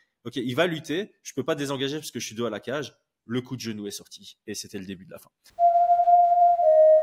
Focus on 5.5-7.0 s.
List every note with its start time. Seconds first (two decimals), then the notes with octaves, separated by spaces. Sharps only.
5.59 F5
5.74 F5
5.89 F5
6.03 F5
6.22 F5
6.39 F5
6.62 D#5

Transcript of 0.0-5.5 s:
ok, il va lutter, je peux pas désengager parce que je suis dos à la cage. Le coup de genou est sorti et c'était le début de la fin.